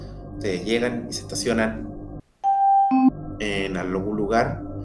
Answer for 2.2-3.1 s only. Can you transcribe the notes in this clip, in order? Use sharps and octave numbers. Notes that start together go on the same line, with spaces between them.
G5
C4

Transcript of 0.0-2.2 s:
Ustedes llegan y se estacionan